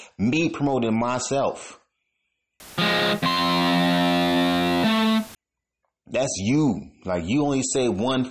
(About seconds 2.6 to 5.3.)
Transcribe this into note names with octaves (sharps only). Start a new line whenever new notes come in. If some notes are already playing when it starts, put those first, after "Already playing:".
F3 G#3
F2 C6
A3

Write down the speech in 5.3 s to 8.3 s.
That's you. Like you only say one